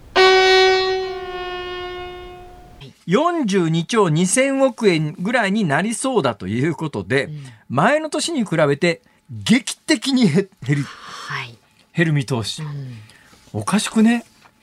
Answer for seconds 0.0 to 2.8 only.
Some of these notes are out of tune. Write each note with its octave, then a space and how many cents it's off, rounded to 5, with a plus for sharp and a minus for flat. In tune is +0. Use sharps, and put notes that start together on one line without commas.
F#4 +30
F#4 -45